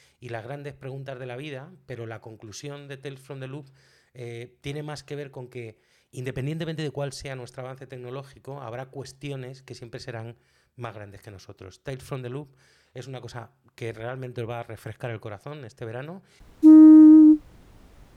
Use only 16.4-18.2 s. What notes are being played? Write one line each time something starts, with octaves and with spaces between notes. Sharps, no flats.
D#4